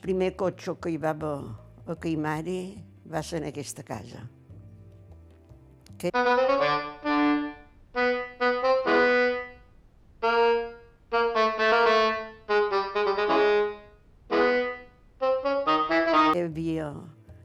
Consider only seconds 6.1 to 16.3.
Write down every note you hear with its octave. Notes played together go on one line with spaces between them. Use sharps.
B3
B3
C4
C#4
D3 D4
D3 D4
B3
B3
C4
E3 G#3 B3
A#3
A#3
A3
A3
A#3
A3
G#3
G3
G#3
G3
G#3
C#3 E3 G#3
E3 G#3 B3
C4
C#4
D#3 D#4
E3 E4
E4
D#3 D#4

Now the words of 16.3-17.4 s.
hi havia